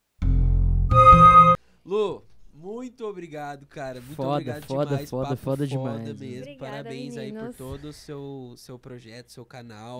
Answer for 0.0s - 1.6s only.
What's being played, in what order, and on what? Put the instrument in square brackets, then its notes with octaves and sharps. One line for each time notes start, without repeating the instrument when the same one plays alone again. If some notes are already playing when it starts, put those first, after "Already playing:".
[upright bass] F1
[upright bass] A#2 [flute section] C5 D#6
[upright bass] E3